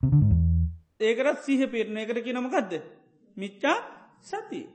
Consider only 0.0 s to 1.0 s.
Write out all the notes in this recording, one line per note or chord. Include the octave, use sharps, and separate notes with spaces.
C3
D3
G#2
E2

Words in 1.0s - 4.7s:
ඒකරත් සීහ පිරණ එකට කියනමකක්ද. මිච්චා සති